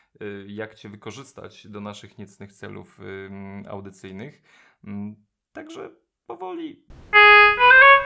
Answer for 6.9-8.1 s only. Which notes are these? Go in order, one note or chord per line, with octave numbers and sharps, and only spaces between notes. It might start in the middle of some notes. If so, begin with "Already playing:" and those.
G#4
B4
C5
C#5